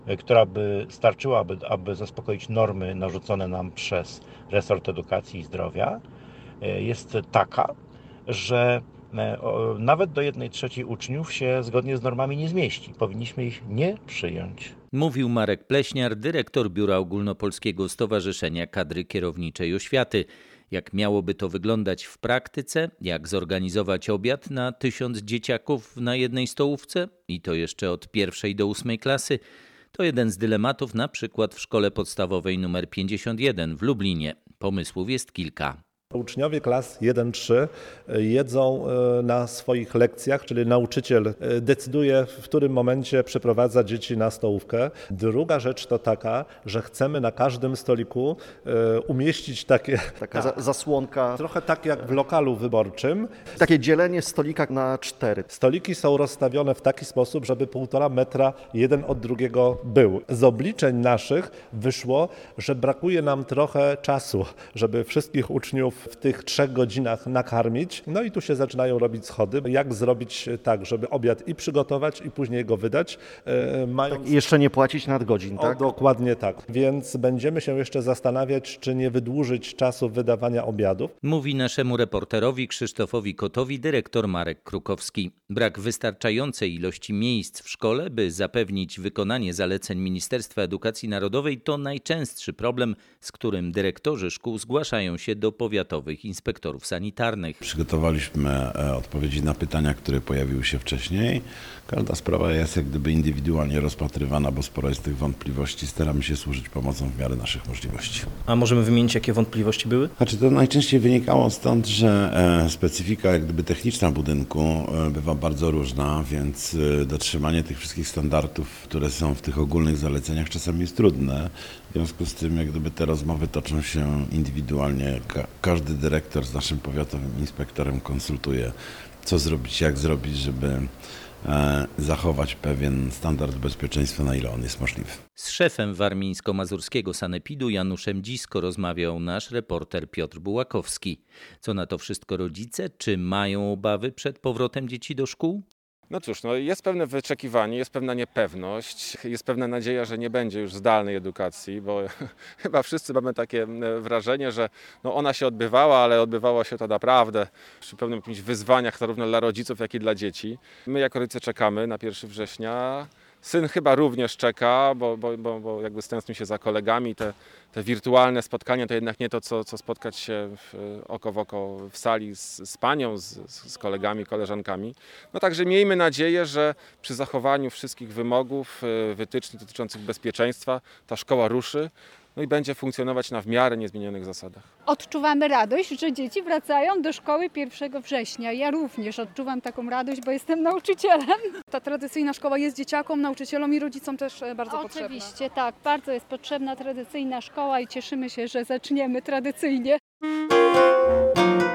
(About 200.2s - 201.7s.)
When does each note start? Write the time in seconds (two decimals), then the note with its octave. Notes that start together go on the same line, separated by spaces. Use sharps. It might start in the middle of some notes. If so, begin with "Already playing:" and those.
200.23 D#4
200.50 C#4 F4 G4 G#4 A#4
200.74 C4 F#4 C5
201.05 D#2
201.36 F3 F#3 A#3 D#4 F4
201.60 B4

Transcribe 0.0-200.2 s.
która by starczyła, aby, aby zaspokoić normy narzucone nam przez resort edukacji i zdrowia, jest taka, że nawet do jednej trzeciej uczniów się zgodnie z normami nie zmieści. Powinniśmy ich nie przyjąć. Mówił Marek Pleśniar, dyrektor Biura Ogólnopolskiego Stowarzyszenia Kadry Kierowniczej Oświaty. Jak miałoby to wyglądać w praktyce? Jak zorganizować obiad na tysiąc dzieciaków na jednej stołówce? I to jeszcze od pierwszej do ósmej klasy? To jeden z dylematów na przykład w szkole podstawowej nr 51 w Lublinie. Pomysłów jest kilka. Uczniowie klas 1-3 e, jedzą e, na swoich lekcjach, czyli nauczyciel e, decyduje, w którym momencie przeprowadza dzieci na stołówkę. Druga rzecz to taka, że chcemy na każdym stoliku umieścić takie. Taka za, zasłonka. Trochę tak jak w lokalu wyborczym. Takie dzielenie stolika na cztery. Stoliki są rozstawione w taki sposób, żeby półtora metra jeden od drugiego był. Z obliczeń naszych wyszło, że brakuje nam trochę czasu, żeby wszystkich uczniów w tych trzech godzinach nakarmić. No i tu się zaczynają robić schody. Jak zrobić tak, żeby obiad i przygotować i później go wydać, e, mając... I jeszcze nie płacić nadgodzin, O, tak? dokładnie tak. Więc będziemy się jeszcze zastanawiać, czy nie wydłużyć czasu wydawania obiadów. Mówi naszemu reporterowi Krzysztofowi Kotowi dyrektor Marek Krukowski. Brak wystarczającej ilości miejsc w szkole, by zapewnić wykonanie zaleceń Ministerstwa Edukacji Narodowej, to najczęstszy problem, z którym dyrektorzy szkół zgłaszają się do powiatowych inspektorów sanitarnych. Przygotowaliśmy e, odpowiedzi na pytania, które pojawiły się wcześniej. Każda sprawa jest jak gdyby indywidualnie rozpatrywana, bo sporo jest tych wątpliwości. Staramy się służyć pomocą w miarę naszych możliwości. A możemy wymienić, jakie wątpliwości były? Znaczy to najczęściej wynikało stąd, że e, specyfika jak gdyby techniczna budynku e, bywa bardzo różna, więc dotrzymanie tych wszystkich standardów, które są w tych ogólnych zaleceniach czasami jest trudne. W związku z tym jak gdyby te rozmowy toczą się indywidualnie. Ka- każdy dyrektor z naszym powiatowym inspektorem konsultuje, co zrobić, jak zrobić, żeby e, zachować pewien standard bezpieczeństwa, na ile on jest możliwy. Z szefem warmińsko-mazurskiego sanepidu Januszem Dzisko rozmawiał nasz reporter Piotr Bułakowski. Co na to wszystko rodzice? Czy mają obawy przed powrotem dzieci do szkół? No cóż, no jest pewne wyczekiwanie, jest pewna niepewność, jest pewna nadzieja, że nie będzie już zdalnej edukacji, bo chyba wszyscy mamy takie mm, wrażenie, że no ona się odbywała, ale odbywała się to naprawdę przy pewnym jakimś wyzwaniach zarówno dla rodziców, jak i dla dzieci. My jako rodzice czekamy na 1 września. Syn chyba również czeka, bo, bo, bo, bo jakby stęsknił się za kolegami. Te, te wirtualne spotkania to jednak nie to, co, co spotkać się w, oko w oko w sali z, z panią, z, z kolegami, koleżankami. No także miejmy nadzieję, że przy zachowaniu wszystkich wymogów, y, wytycznych dotyczących bezpieczeństwa ta szkoła ruszy no i będzie funkcjonować na w miarę niezmienionych zasadach. Odczuwamy radość, że dzieci wracają do szkoły 1 września. Ja również odczuwam taką radość, bo jestem nauczycielem. Ta tradycyjna szkoła jest dzieciakom, nauczycielom i rodzicom też e, bardzo potrzebna. Oczywiście, tak. Bardzo jest potrzebna tradycyjna szkoła i cieszymy się, że zaczniemy tradycyjnie.